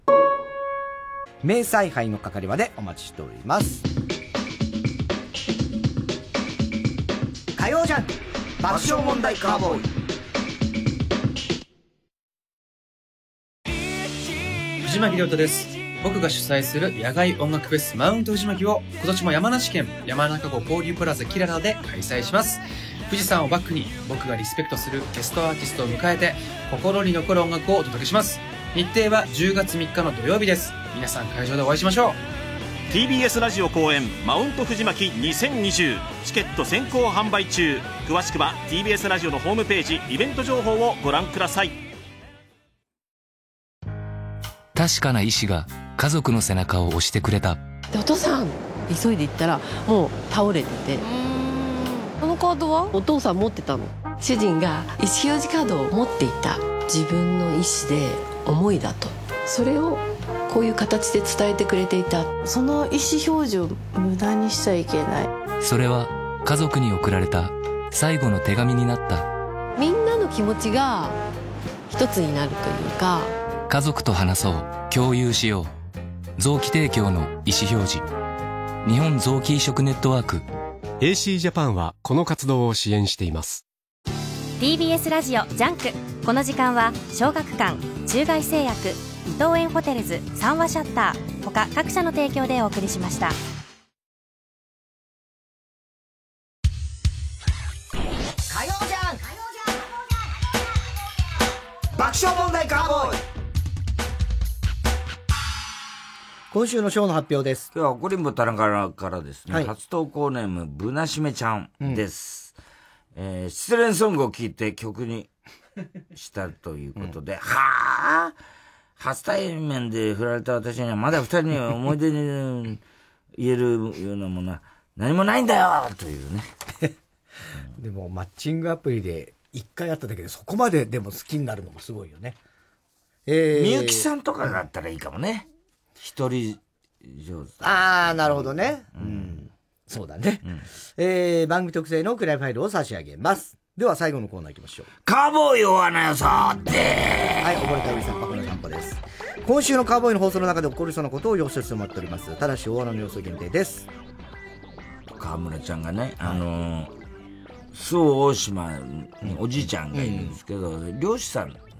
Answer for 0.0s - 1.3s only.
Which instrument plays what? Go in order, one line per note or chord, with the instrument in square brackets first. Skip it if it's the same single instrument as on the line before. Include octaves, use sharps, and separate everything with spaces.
[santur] C#5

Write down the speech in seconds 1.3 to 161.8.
明細杯の係までお待ちしております。火曜ジャンク爆笑問題カーボーイ。巻亮太です。僕が主催する野外音楽フェスマウント藤巻を今年も山梨県山中湖交流プラザキララで開催します。富士山をバックに僕がリスペクトするゲストアーティストを迎えて心に残る音楽をお届けします。日程は10月3日の土曜日です。皆さん会場でお会いしましょう。TBS ラジオ公演マウント藤巻2020チケット先行販売中詳しくは TBS ラジオのホームページイベント情報をご覧ください 確かな意志が家族の背中を押してくれた。でお父さん急いで行ったらもう倒れてて。このカードは？お父さん持ってたの。主人が意思表示カードを持っていた。自分の意思で思いだと。それをこういう形で伝えてくれていた。その意思表示を無駄にしちゃいけない。それは家族に送られた。最後の手紙になった。みんなの気持ちが一つになるというか家族と話そう共有しよう。臓器提供の意思表示。日本臓器移植ネットワーク。AC ジャパンはこの活動を支援しています。TBS ラジオジャンク。この時間は小学館中外製薬伊藤園ホテルズ三和シャッター。他各社の提供でお送りしました。火曜ジャンク爆笑問題カーボーイ今週のショーの発表です。今日は怒りんぼたらからからですね、はい初投稿ネーム、ぶなしめちゃんです。えー失恋ソングを聴いて曲にしたということで、はぁ初対面で振られた私にはまだ二人には思い出に言えるようなものは何もないんだよというね。でも、マッチングアプリで一回会っただけでそこまででも好きになるのもすごいよね。えーみゆきさんとかだったらいいかもね。一人上手。あー、なるほどね。うん。そうだね。えー、番組特製のクライファイルを差し上げます。では最後のコーナー行きましょう。カーボーイをあなよさってはい、溺れたうりさん、パクの散歩です。今週のカーボーイの放送の中で起こりそうなことを予想してもらっております。ただし、大穴の予想限定です。河村ちゃんがね、あのー、周防大島におじいちゃんがいるんですけど、漁師さんで